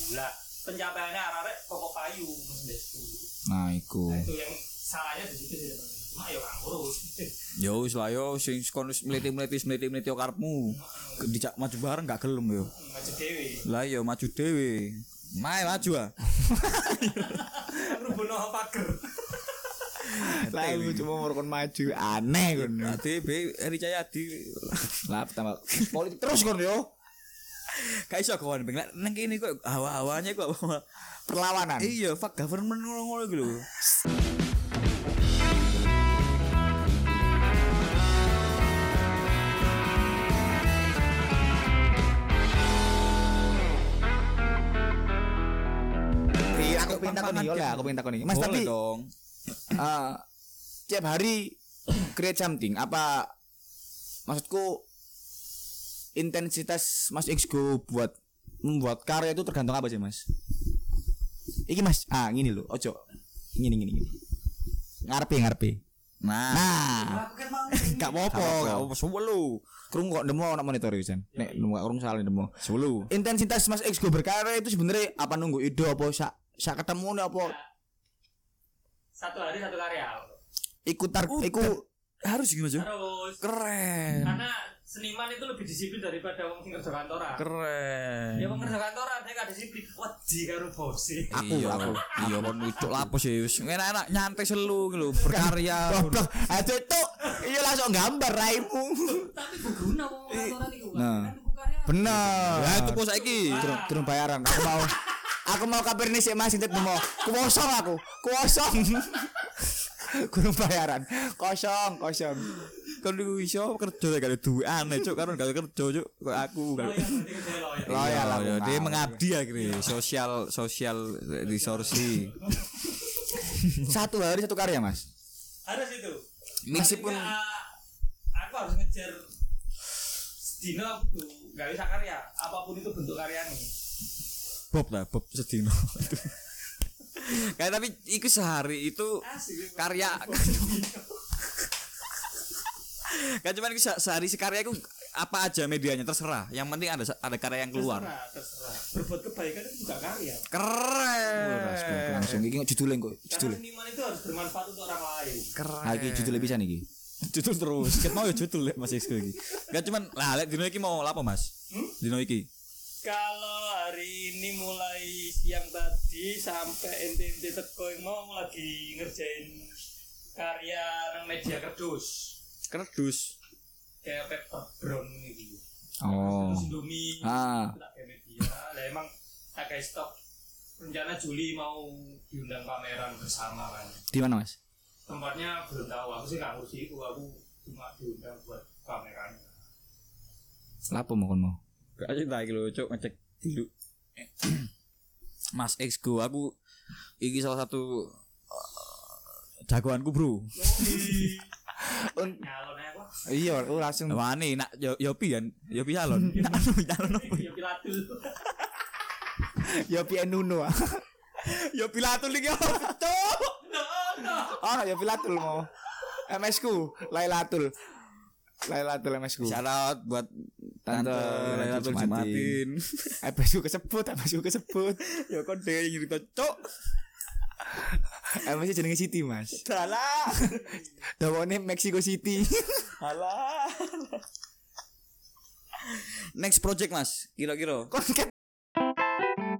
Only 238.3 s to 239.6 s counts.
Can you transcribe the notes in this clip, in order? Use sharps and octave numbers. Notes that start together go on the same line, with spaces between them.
C4 E4
E4 C5 A5
F#4 G4 B4
G3 A3 A4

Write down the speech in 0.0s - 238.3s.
lah pencapaiannya arah pokok payu masih dari itu Nah, nah, itu yang salahnya di situ sih teman-teman cuma ya ngurus Yo wis lah yo sing kon wis yo karepmu. Ke- Dijak maju bareng gak gelem yo. ngajak dewi Lah yo maju dhewe. Mae maju ah. rubono pager Lah iku cuma merokon maju aneh kon. ATB Eri Cahyadi. Lah tambah politik terus kon yo. Gak iso kawan beng nang kene kok hawa-hawanya kok Perlawanan. Iya, fuck government ngono-ngono gitu lho. Iya, aku pengen takon iki, oleh aku pengen takon iki. Mas Boleh tapi dong. Eh, tiap hari create something apa maksudku intensitas Mas Xgo buat membuat karya itu tergantung apa sih Mas? Iki Mas, ah gini loh, ojo. Gini gini gini. Ngarepe ngarepe. Nah, Nah, mau gak apa-apa. gak apa semua lu. Krung kok demo nak monitor Jan. Nek nemu krung salah demo. Sebelu. Intensitas Mas Xgo berkarya itu sebenarnya apa nunggu ide apa sak sak ketemu nih apa satu hari satu karya ikut tar iku harus gitu Mas. yo. Harus. Keren. Karena seniman itu lebih disiplin daripada wong sing kerja kantoran. Keren. Ya wong kerja kantoran dia gak disiplin. Wedi karo bose. Aku iya, aku. Iya kon itu lapo sih wis enak-enak nyantai selu gitu berkarya. Goblok. Aja itu iya langsung gambar raimu. Tapi berguna wong kantoran iku. Nah. Kan. Bener. Ya itu saiki. Turun, turun bayaran. Aku mau Aku mau kabar nih sih Mas Intet mau. Kosong aku. Kosong. Kurang bayaran. Kosong, kosong. Kon iku iso kerja gak ada duit aneh cuk karo gak ada kerja cuk kok aku Oh gak iya, loyal. Loyal aku. Dia mengabdi akhirnya sosial sosial resource Satu hari satu karya, Mas. Harus itu. Meskipun- aku harus ngejar Dino aku gak bisa karya apa pun itu bentuk karyanya Bob lah Bob sedino. Kayak tapi iku sehari itu asik karya kan cuman iku se- sehari sekarya itu apa aja medianya? Terserah. Yang penting ada ada karya yang keluar. Terserah terserah. Berbuat kebaikan itu juga karya. Keren. Langsung. Iki judulnya kok, karena judulnya. seniman itu harus bermanfaat untuk orang lain. Keren. Nah, iki judulnya bisa nih judul terus. Ket mau ya judul lek Mas Isko iki. Gak cuman lah dino iki mau apa Mas? Dino iki kalau hari ini mulai siang tadi sampai ente-ente teko yang mau lagi ngerjain karya nang media kerdus. Kerdus? Kayak paper brown gitu. Oh. Terus Indomie Ah. tak kayak media. Lah emang tak kayak stok. Rencana Juli mau diundang pameran bersama kan. Di mana, Mas? tempatnya belum tahu. Aku sih nggak ngurusi itu aku cuma diundang buat pameran. Lapo mau kon mau? Gak sih tak iki lho cuk ngecek dulu. Mas X go aku iki salah satu uh, jagoanku bro. Iya, langsung Wani nak yo Yopi kan? Yopi salon Nak anu pilatul ya pian nuno. Yopi latul iki apa cuk? Oh, ya pilatul mau. MS ku, Lailatul. Lailatul MS ku. Syarat buat Tante Tante Lailatul Jumatin MS ku kesebut, MS ku kesebut. Ya kon dhewe nyerita cuk MS jenenge Siti, Mas. Dalah Dawane Mexico City. Alah Next project mas Kira-kira Kon ket